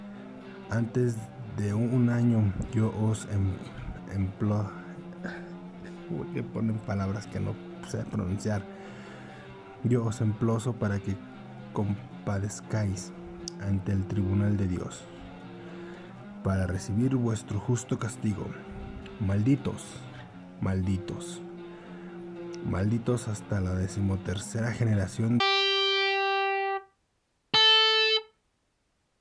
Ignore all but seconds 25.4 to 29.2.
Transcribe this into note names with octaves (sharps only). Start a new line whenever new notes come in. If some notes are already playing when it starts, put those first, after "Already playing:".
Already playing: G4
A4